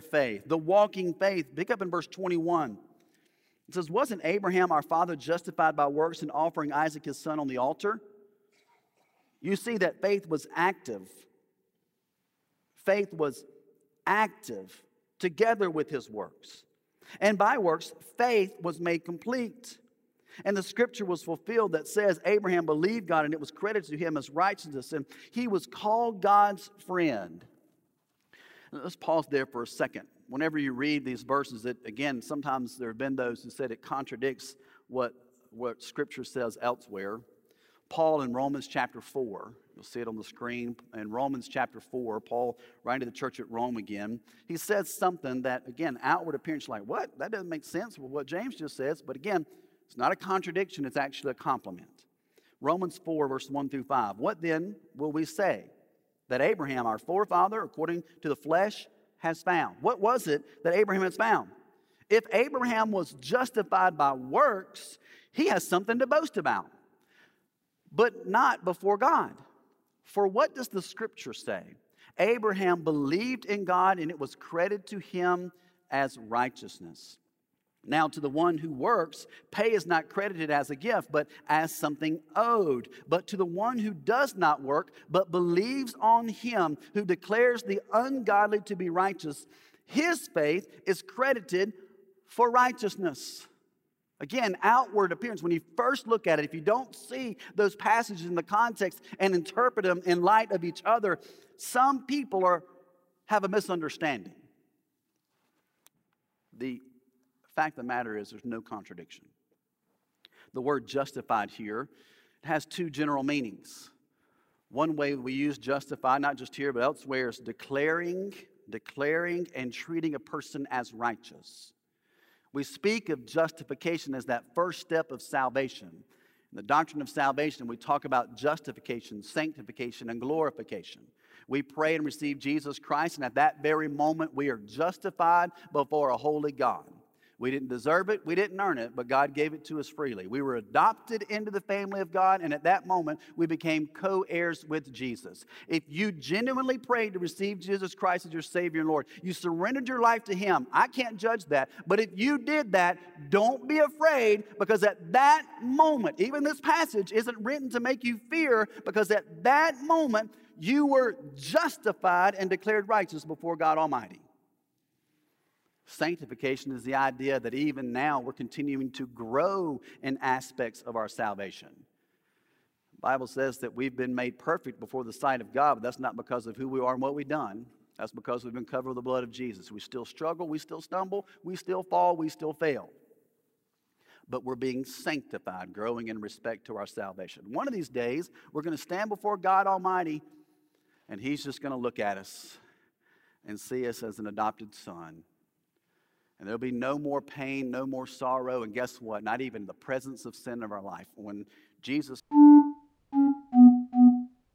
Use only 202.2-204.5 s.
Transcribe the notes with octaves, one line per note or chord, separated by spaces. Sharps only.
D4
C#4
B3
B3